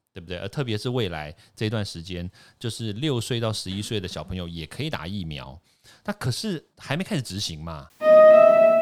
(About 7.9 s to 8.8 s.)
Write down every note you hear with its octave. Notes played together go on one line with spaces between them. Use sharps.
D#5
E5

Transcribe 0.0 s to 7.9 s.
对不对？而特别是未来这段时间，就是六岁到十一岁的小朋友也可以打疫苗。那可是还没开始执行嘛？